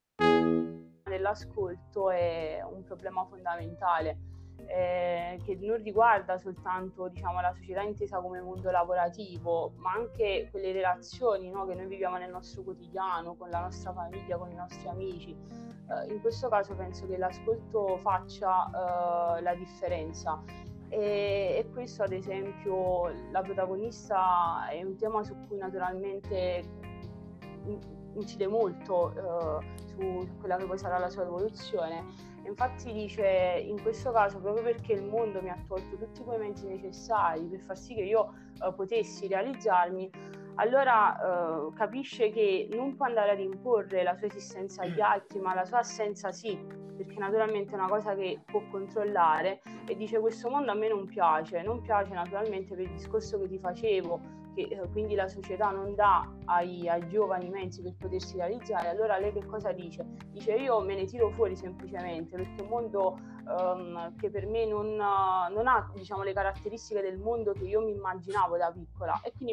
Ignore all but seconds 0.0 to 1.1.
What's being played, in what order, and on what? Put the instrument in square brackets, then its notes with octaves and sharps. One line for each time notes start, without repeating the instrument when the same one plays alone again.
[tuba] E2 [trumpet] G#4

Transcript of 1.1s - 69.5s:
dell'ascolto è un problema fondamentale eh, che non riguarda soltanto diciamo, la società intesa come mondo lavorativo, ma anche quelle relazioni no, che noi viviamo nel nostro quotidiano, con la nostra famiglia, con i nostri amici. Eh, in questo caso penso che l'ascolto faccia eh, la differenza. E, e, questo ad esempio la protagonista è un tema su cui naturalmente incide molto eh, su quella che poi sarà la sua evoluzione Infatti dice in questo caso proprio perché il mondo mi ha tolto tutti quei mezzi necessari per far sì che io eh, potessi realizzarmi, allora eh, capisce che non può andare ad imporre la sua esistenza agli altri, ma la sua assenza sì, perché naturalmente è una cosa che può controllare e dice questo mondo a me non piace, non piace naturalmente per il discorso che ti facevo che eh, quindi la società non dà ai, ai, giovani mezzi per potersi realizzare, allora lei che cosa dice? Dice io me ne tiro fuori semplicemente perché un mondo um, che per me non, non ha diciamo, le caratteristiche del mondo che io mi immaginavo da piccola e quindi